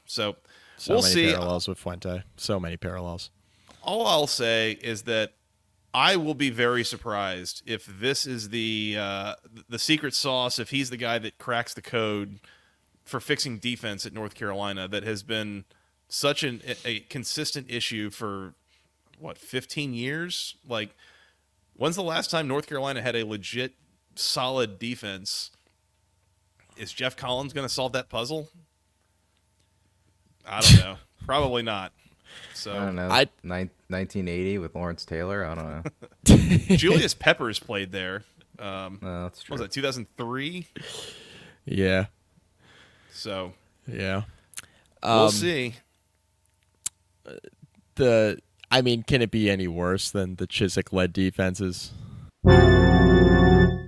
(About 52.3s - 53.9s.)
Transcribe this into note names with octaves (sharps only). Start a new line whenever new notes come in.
A#1 F#2 C3 F3 F#4 A6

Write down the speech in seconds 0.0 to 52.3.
So, So we'll many see. parallels with Fuente. So many parallels. all I'll say is that I will be very surprised if this is the uh, the secret sauce. If he's the guy that cracks the code for fixing defense at North Carolina, that has been such an, a consistent issue for what 15 years. Like, when's the last time North Carolina had a legit solid defense? Is Geoff Collins going to solve that puzzle? I don't know. Probably not. So I don't know. I- Nin- 1980 with Lawrence Taylor. I don't know. Julius Peppers played there. Um, No, that's true. what was that 2003? Yeah, So yeah. we'll Um, see. The I mean, can it be any worse than the Chizik led defenses